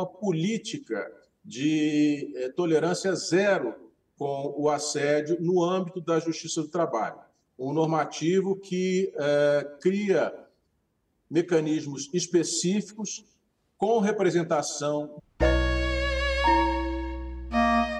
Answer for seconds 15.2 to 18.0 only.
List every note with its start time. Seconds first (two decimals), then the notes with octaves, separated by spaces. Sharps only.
15.40 B1 E4 B4 C#5 D#5
16.44 E4 A#5
17.53 A#3 D#5